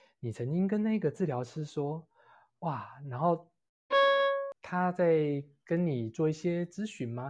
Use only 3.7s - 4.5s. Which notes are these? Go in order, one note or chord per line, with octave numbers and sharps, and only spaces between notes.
C#5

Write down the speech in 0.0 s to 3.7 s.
你曾经跟那个治疗师说哇然后